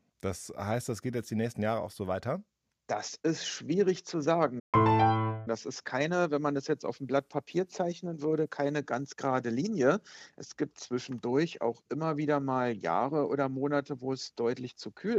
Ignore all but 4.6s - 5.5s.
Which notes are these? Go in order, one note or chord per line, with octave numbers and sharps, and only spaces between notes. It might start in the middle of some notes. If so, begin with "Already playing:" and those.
A2 C6
A5
G5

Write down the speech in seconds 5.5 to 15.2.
Das ist keine, wenn man das jetzt auf ein Blatt Papier zeichnen würde, keine ganz gerade Linie. Es gibt zwischendurch auch immer wieder mal Jahre oder Monate, wo es deutlich zu kühl